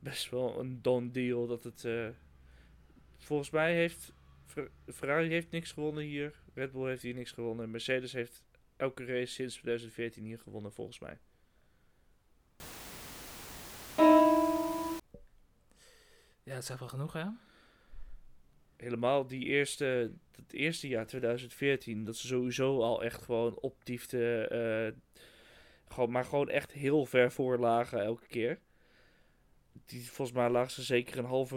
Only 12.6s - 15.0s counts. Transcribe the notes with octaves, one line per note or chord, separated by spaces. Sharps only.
D#4 E4